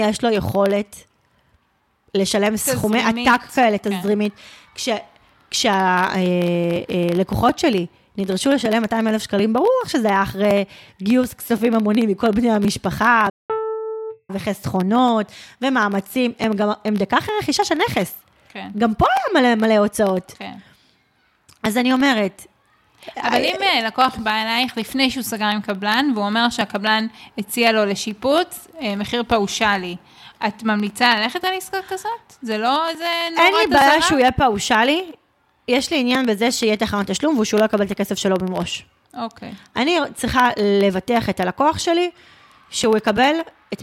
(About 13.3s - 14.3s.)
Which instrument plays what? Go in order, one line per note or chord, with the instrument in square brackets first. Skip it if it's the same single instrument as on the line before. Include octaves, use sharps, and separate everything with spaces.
[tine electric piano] A4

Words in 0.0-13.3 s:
יש לו יכולת לשלם סכומי תזרימית, עתק כאלה, כן. תזרימית, כשהלקוחות שלי נדרשו לשלם 200 אלף שקלים, ברור שזה היה אחרי גיוס כספים המוני מכל בני המשפחה,